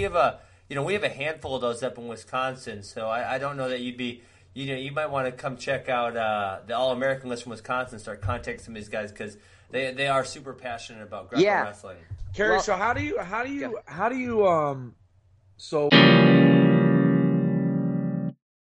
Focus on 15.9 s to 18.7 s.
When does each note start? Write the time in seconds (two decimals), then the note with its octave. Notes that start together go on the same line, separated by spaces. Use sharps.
15.92 C#3 E3 F3 G3 A#3 C#4